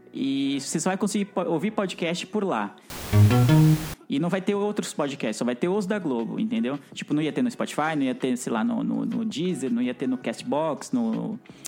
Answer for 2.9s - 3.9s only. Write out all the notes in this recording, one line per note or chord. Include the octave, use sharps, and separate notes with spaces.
G#2
B2
D#3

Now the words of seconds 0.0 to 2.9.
E você só vai conseguir ouvir podcast por lá.